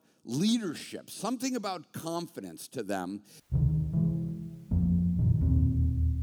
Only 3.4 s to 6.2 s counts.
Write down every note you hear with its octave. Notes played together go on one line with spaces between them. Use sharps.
D1 C3 D#3
E3 G#3
F2 F3 A#3
F#2 A#2 D#3
E1 D#2 A#2 C4